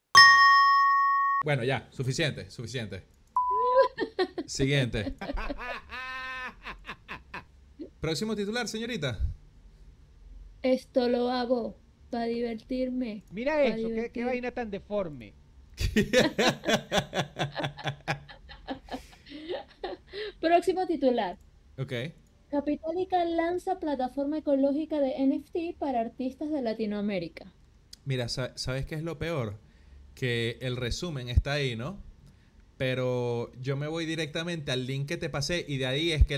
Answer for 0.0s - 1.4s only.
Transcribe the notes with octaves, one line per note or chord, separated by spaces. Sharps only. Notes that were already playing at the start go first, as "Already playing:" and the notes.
C#6 A#6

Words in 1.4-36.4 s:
Bueno, ya, suficiente, suficiente. Siguiente. Próximo titular, señorita. Esto lo hago para divertirme. Mira pa' eso, qué, vaina tan deforme. Próximo titular. Ok. Capitalica lanza plataforma ecológica de NFT para artistas de Latinoamérica. Mira, sa- ¿sabes qué es lo peor? Que el resumen está ahí, ¿no? Pero yo me voy directamente al link que te pasé y de ahí es que